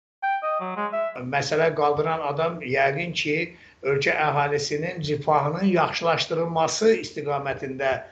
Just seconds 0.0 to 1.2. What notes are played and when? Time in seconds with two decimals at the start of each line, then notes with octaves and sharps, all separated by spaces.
0.23 G5
0.43 D#5
0.60 F#3
0.76 G#3
0.93 E5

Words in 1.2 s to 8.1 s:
məsələ qaldıran adam yəqin ki, ölkə əhalisinin rifahının yaxşılaşdırılması istiqamətində